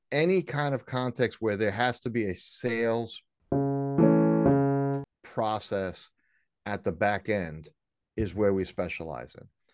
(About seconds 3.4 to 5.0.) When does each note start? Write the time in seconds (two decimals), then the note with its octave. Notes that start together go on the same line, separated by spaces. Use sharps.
3.52 C#3
3.98 E3 A3 C#4
4.46 C#3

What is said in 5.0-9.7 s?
process at the back end is where we specialize in.